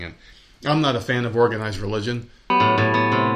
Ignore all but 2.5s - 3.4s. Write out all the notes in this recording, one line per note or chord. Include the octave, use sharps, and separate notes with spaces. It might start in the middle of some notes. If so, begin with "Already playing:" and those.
Already playing: F#3 B3 G4
A2
A2
B3
C3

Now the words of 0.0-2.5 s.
And I'm not a fan of organized religion.